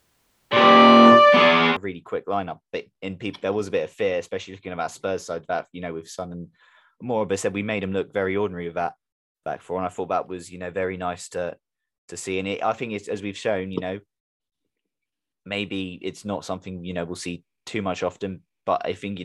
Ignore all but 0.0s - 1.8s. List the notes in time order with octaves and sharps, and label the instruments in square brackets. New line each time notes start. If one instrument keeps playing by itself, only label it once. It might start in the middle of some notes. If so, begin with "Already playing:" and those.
[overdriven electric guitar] A#2 G4 [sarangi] D5
[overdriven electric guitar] B3 G#4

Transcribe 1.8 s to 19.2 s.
really quick lineup. But in people, there was a bit of fear, especially looking at that Spurs side. That you know, with Son and Moraba said we made him look very ordinary with that back four, and I thought that was you know very nice to to see. And it, I think it's as we've shown, you know, maybe it's not something you know we'll see too much often, but I think you